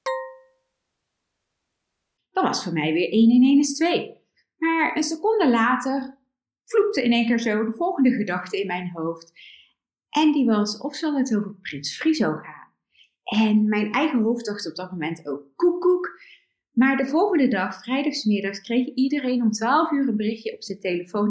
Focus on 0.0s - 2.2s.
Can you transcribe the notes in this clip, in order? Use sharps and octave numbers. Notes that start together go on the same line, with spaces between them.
C5 A#5 C6 A#6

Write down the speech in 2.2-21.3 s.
Dat was voor mij weer 1 in 1 is 2. Maar een seconde later vloekte in één keer zo de volgende gedachte in mijn hoofd. En die was, of zal het over Prins Friso gaan? En mijn eigen hoofd dacht op dat moment ook koek Maar de volgende dag, vrijdagsmiddags, kreeg iedereen om 12 uur een berichtje op zijn telefoon